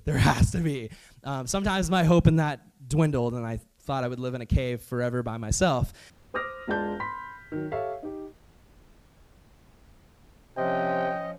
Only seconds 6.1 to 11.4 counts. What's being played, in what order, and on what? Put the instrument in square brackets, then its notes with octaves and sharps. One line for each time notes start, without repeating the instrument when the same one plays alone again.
[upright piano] C5 D6 D#6 F6 A#6
E1 G#3 F4 D5 A5 G6
B5 C6 B6
D#3 F#3
G4 A4 C#5 E5 F5
D#4 G4
[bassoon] C3 [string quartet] F3 C#4 [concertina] D#5 [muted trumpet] G5